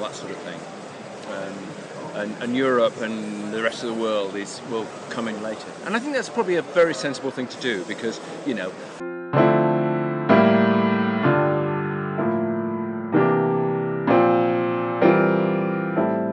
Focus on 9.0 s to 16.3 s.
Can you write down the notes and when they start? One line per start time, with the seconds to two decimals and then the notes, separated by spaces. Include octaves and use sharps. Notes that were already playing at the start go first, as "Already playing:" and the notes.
Already playing: F3 C4 F4
9.33 D3 F3 A3 C4 E4
10.29 A2 G3 A#3 E4
11.23 G2 D3 G3 D4 F4
12.18 A2 F3 A#3 E4
13.12 C3 E3 A#3 D4 G4
14.07 A#2 F3 C4
15.01 E3 G3 C4 F4 A#4
15.96 A2 G3 C4 E4 A4